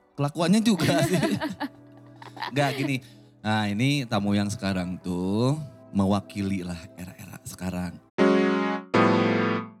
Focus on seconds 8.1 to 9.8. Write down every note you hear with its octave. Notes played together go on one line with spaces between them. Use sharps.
F#3 G#3 C#4 F#4
A2 F3 G3 A3 B3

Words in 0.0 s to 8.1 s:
Kelakuannya juga sih. Enggak gini. Nah ini tamu yang sekarang tuh mewakili lah era-era sekarang.